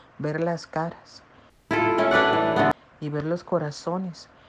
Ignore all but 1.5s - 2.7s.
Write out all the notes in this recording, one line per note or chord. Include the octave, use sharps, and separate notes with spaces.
E4 F4 A4
A3 C#4 E4
D4 B4 D5 F#5
E3
D3 A3 B3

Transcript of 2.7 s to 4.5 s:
y ver los corazones,